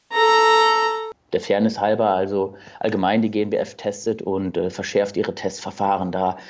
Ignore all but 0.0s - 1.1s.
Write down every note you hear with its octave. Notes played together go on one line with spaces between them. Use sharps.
A4 A#5